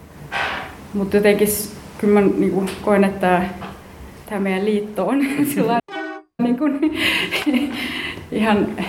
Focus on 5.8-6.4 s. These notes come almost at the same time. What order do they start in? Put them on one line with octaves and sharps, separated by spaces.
G4 F#4 D#4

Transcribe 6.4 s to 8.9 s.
niin kuin, ihan,